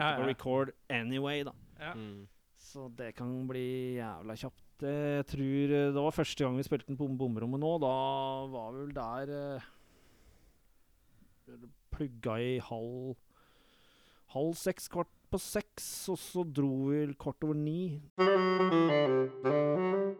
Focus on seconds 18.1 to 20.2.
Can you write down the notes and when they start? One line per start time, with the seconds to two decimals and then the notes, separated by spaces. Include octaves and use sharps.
18.19 F#3
18.27 G3
18.36 F#3
18.59 F#3
18.71 E3
18.89 D3
19.07 C3
19.45 C3
19.51 D3
19.76 F#3
19.93 G3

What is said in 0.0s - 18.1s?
Ja, på record anyway, da. Mm. Så det kan bli jævla kjapt. Jeg tror eh, Det var første gang vi spilte den på bomrommet nå. Da var vi vel der eh, Plugga i halv Halv seks, kvart på seks, og så dro vi kvart over ni.